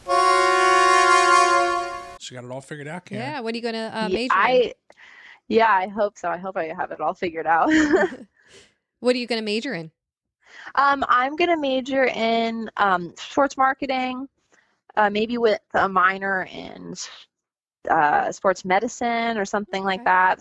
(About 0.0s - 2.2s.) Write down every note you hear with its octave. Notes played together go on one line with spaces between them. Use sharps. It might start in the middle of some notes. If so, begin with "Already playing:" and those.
F4 F#4 C#5